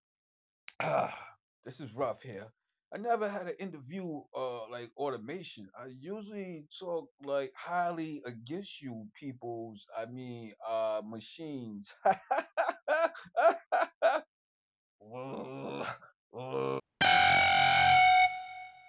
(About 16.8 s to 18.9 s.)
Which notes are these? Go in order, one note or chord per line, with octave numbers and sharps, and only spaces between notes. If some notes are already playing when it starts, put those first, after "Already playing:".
F#5 G5